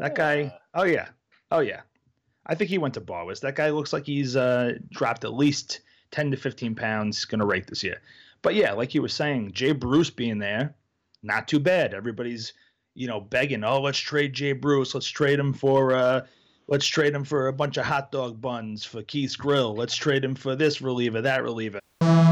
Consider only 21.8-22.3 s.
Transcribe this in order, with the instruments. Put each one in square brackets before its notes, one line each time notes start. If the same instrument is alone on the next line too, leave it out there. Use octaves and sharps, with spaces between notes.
[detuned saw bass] E3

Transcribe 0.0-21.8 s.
that guy. Oh yeah, oh yeah. I think he went to Barwis. That guy looks like he's uh, dropped at least 10 to 15 pounds. Going to rate this year. But yeah, like you were saying, Jay Bruce being there, not too bad. Everybody's, you know, begging, oh, let's trade Jay Bruce. Let's trade him for, uh, let's trade him for a bunch of hot dog buns for Keith's Grill. Let's trade him for this reliever, that reliever.